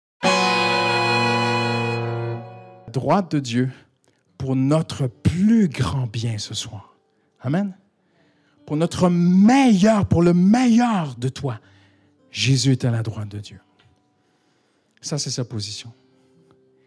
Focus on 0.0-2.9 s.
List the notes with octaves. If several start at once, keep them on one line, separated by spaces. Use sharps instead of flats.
A#2 F#3 B4 G#5 C6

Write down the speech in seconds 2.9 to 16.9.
droite de Dieu pour notre plus grand bien ce soir. Amen. Pour notre meilleur, pour le meilleur de toi. Jésus est à la droite de Dieu. Ça, c'est sa position.